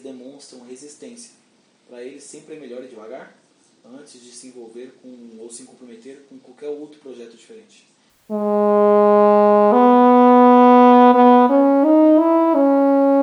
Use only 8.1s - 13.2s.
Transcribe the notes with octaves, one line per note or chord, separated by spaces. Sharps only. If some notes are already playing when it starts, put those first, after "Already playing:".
G#3
B3
B3
C#4
D#4
E4
C#4